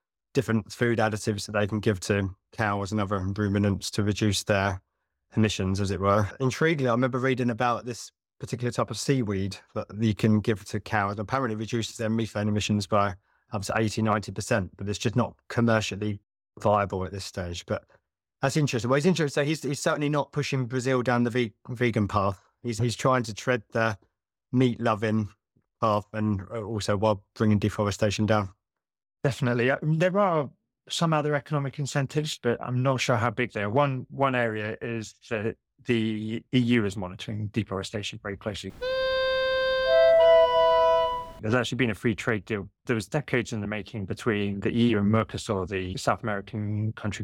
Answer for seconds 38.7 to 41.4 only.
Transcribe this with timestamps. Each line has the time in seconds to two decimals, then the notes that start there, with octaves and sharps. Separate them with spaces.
38.83 C5
39.86 E5
40.20 B4 B5
40.52 E5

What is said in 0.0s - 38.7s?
different food additives that they can give to cows and other ruminants to reduce their emissions, as it were. Intriguingly, I remember reading about this particular type of seaweed that you can give to cows. Apparently, reduces their methane emissions by up to 80, 90%, but it's just not commercially viable at this stage. But that's interesting. Well, it's interesting. So he's, he's certainly not pushing Brazil down the ve- vegan path. He's, he's trying to tread the meat loving path and uh, also while bringing deforestation down. Definitely. There are some other economic incentives, but I'm not sure how big they are. One, one area is that the EU is monitoring deforestation very closely.